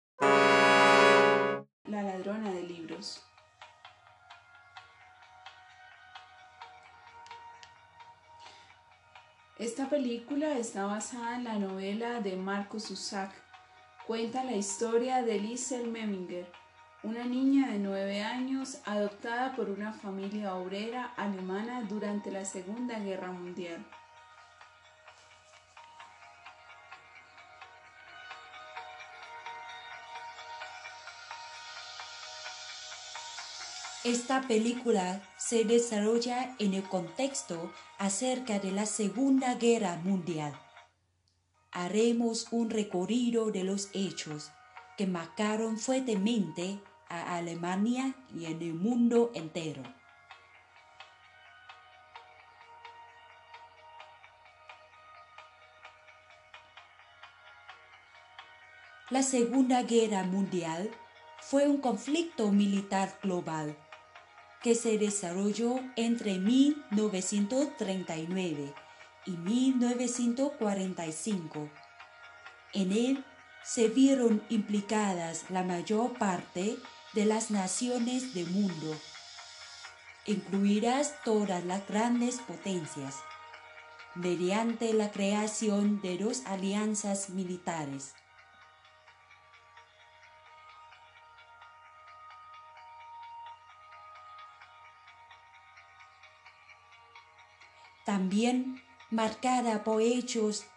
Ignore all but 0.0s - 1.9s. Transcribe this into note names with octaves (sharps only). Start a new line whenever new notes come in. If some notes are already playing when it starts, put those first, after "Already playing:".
C#3 G3 G#3 B4 C#5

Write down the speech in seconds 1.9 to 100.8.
La ladrona de libros. Esta película está basada en la novela de Marcus Zusak. Cuenta la historia de Liesel Memminger, una niña de nueve años adoptada por una familia obrera alemana durante la Segunda Guerra Mundial. Esta película se desarrolla en el contexto acerca de la Segunda Guerra Mundial. Haremos un recorrido de los hechos que marcaron fuertemente a Alemania y en el mundo entero. La Segunda Guerra Mundial fue un conflicto militar global que se desarrolló entre 1939 y 1945. En él se vieron implicadas la mayor parte de las naciones del mundo, incluidas todas las grandes potencias, mediante la creación de dos alianzas militares. También marcada por hechos